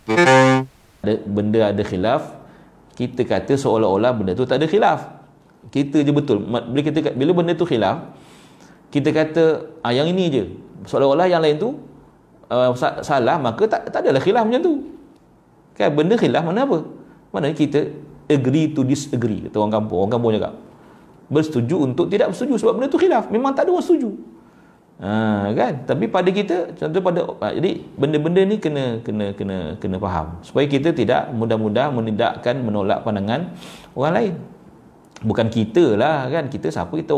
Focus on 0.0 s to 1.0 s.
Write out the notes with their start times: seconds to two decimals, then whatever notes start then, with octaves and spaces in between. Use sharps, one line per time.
0.09 A2
0.17 F3
0.24 C3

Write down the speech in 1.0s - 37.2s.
ada benda ada khilaf kita kata seolah-olah benda tu tak ada khilaf. Kita je betul. Bila kita bila benda tu khilaf, kita kata ah, yang ini je. Seolah-olah yang lain tu uh, salah maka tak tak adalah khilaf macam tu. Kan benda khilaf mana apa? Mana kita agree to disagree kata orang kampung orang kampung cakap bersetuju untuk tidak bersetuju sebab benda tu khilaf memang tak ada orang setuju ha, kan tapi pada kita contoh pada ha, jadi benda-benda ni kena kena kena kena faham supaya kita tidak mudah-mudah menidakkan menolak pandangan orang lain bukan kita lah kan? Kita siapa? Kita